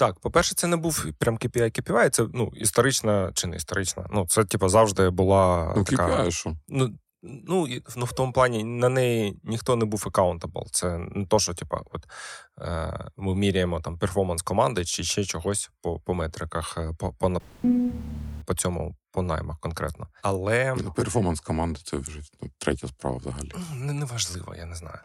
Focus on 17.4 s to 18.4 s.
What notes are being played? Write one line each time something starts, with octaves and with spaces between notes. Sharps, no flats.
B3
D1